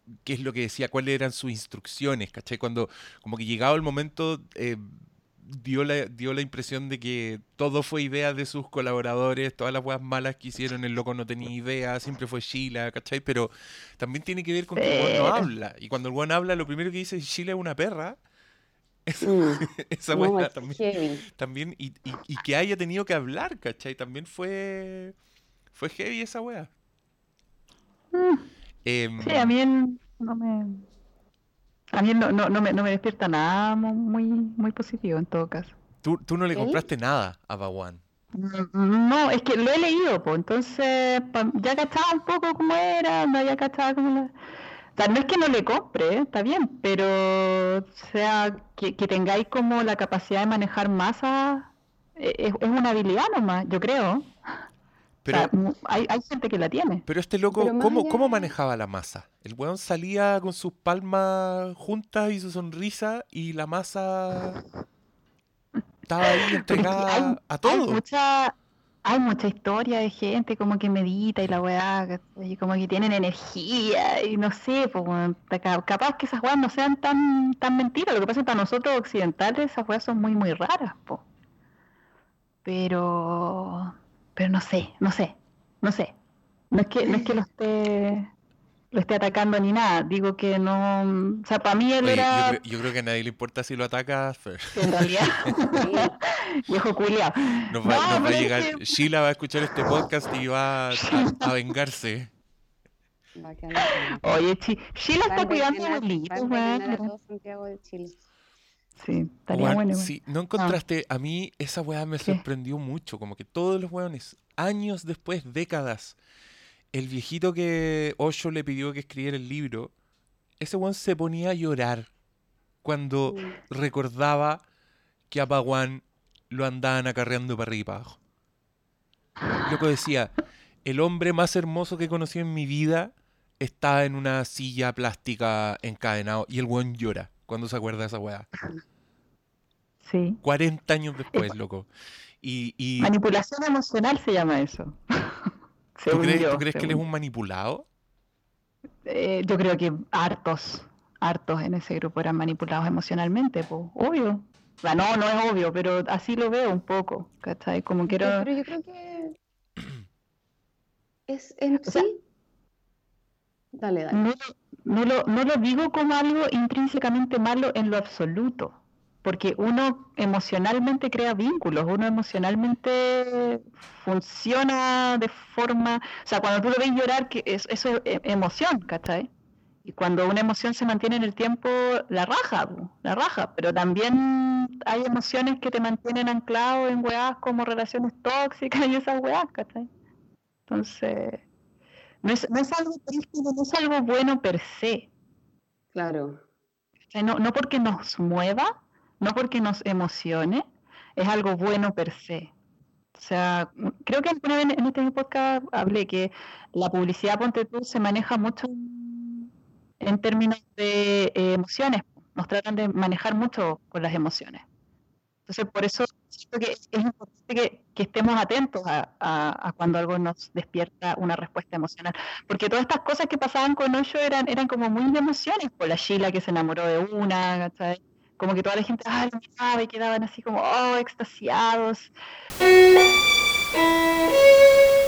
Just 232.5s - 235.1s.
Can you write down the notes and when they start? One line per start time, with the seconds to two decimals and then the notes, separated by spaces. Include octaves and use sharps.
232.60 F#4
233.00 D6
233.75 E4
234.31 C#5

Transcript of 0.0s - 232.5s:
qué es lo que decía, cuáles eran sus instrucciones, ¿cachai? Cuando como que llegado el momento eh, dio, la, dio la impresión de que todo fue idea de sus colaboradores, todas las weas malas que hicieron, el loco no tenía idea, siempre fue Sheila, ¿cachai? Pero también tiene que ver con que el weón no habla. Y cuando el weón habla, lo primero que dice es Sheila es una perra. Esa, Mm. esa No, también, también y, y- y que haya tenido que hablar, ¿cachai? También fue fue heavy esa wea. Mm, Em, Sí, a mí él no me. A mí no, no, no me, no me despierta nada mu- muy, muy positivo en todo caso. tú, tú no le compraste nada a Bawan. Mm, No, es que lo he leído, pues entonces pa- ya cachaba un poco cómo era, no ya cachaba cómo la... O sea, no es que no le compre, ¿eh? está bien, pero o sea, que, que tengáis como la capacidad de manejar masa eh, es, es una habilidad nomás, yo creo. Pero, O sea, mu- hay, hay gente que la tiene. pero este loco, Pero ¿cómo, allá ¿cómo de- manejaba la masa? El weón salía con sus palmas juntas y su sonrisa y la masa estaba ahí entregada hay, a hay todo. mucha, hay mucha historia de gente como que medita y la weá, y como que tienen energía y no sé, pues, capaz que esas weas no sean tan, tan mentiras. Lo que pasa es que para nosotros occidentales esas weas son muy, muy raras, po. Pero, pero no sé, no sé, no sé. No es que, no es que lo esté, lo esté atacando ni nada. Digo que no, o sea, para mí él Oye, yo, era, creo, yo creo que a nadie le importa si lo atacas, pero en realidad, viejo culiao. nos va, No, nos va a llegar. que- Sheila va a escuchar este podcast y va a, a- a vengarse. Oye, Chi, Sheila está cuidando a weón. Santiago de Chile. Sí, estaría bueno. sí, no encontraste, a mí esa weá me ¿Qué? sorprendió mucho, como que todos los weones, años después, décadas, el viejito que Osho le pidió que escribiera el libro, ese weón se ponía a llorar cuando recordaba que a Paguán lo andaban acarreando para arriba y para abajo. Loco decía, el hombre más hermoso que conocí en mi vida está en una silla plástica encadenado y el weón llora cuando se acuerda de esa weá. Sí. 40 años después, loco. Y, y Manipulación emocional se llama eso. ¿tú crees, yo, tú crees que él es un manipulado? Eh, yo creo que hartos, hartos en ese grupo eran manipulados emocionalmente, pues, obvio. O sea, no, no es obvio, pero así lo veo un poco, ¿cachai? Como que era... Pero yo creo que es en O sea- sí. Dale, dale. No, no, lo, no lo digo como algo intrínsecamente malo en lo absoluto, porque uno emocionalmente crea vínculos, uno emocionalmente funciona de forma, o sea, cuando tú lo ves llorar, que es, eso es e- emoción, ¿cachai? Y cuando una emoción se mantiene en el tiempo, la raja, la raja, pero también hay emociones que te mantienen anclado en weas como relaciones tóxicas y esas weas, ¿cachai? Entonces, no es, no es algo triste, no es algo bueno per se. Claro. O sea, no, no porque nos mueva, no porque nos emocione, es algo bueno per se. O sea, creo que alguna vez en este podcast hablé que la publicidad, ponte tú, se maneja mucho en- en términos de eh, emociones. Nos tratan de manejar mucho con las emociones. Entonces, por eso que es importante que, que estemos atentos a, a- a cuando algo nos despierta una respuesta emocional. Porque todas estas cosas que pasaban con Osho eran, eran como muy de emociones. Por la Sheila que se enamoró de una, ¿cachai? Como que toda la gente, ah, lo miraba y quedaban así como, oh, extasiados.